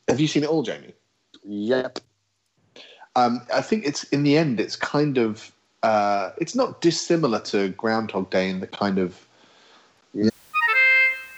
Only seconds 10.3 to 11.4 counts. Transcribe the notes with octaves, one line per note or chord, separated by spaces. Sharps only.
D#6
A#5
A4
C5